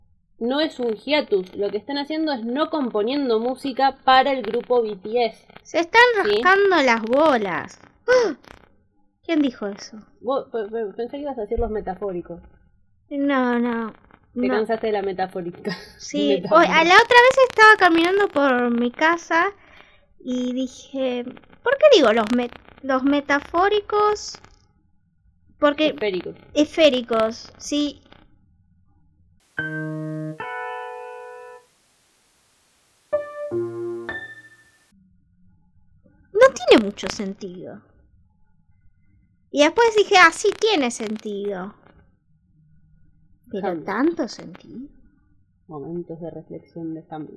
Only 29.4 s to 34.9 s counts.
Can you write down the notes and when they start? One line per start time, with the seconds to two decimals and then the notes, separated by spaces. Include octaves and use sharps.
29.59 D#3 G6
30.40 A4 B4 F#5
33.13 D5
33.51 A#2
34.09 A6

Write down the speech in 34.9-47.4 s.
No tiene mucho sentido. Y después dije, ah, sí tiene sentido. Pero tanto sentido. Momentos de reflexión de Hamlet.